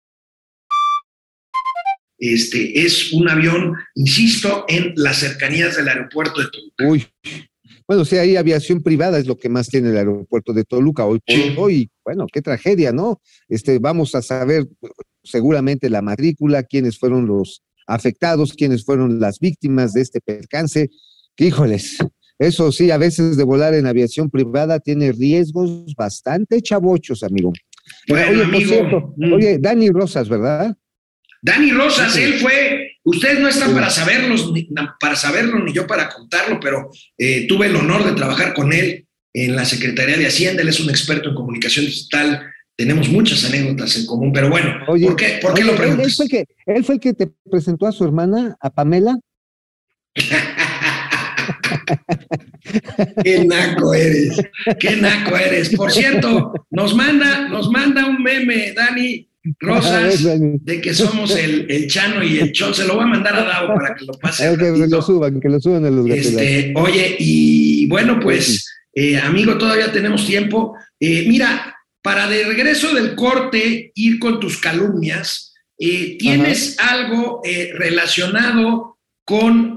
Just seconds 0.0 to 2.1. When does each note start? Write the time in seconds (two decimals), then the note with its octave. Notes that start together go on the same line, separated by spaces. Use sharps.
0.71 D6
1.54 C6
1.65 C6
1.75 F5
1.85 G5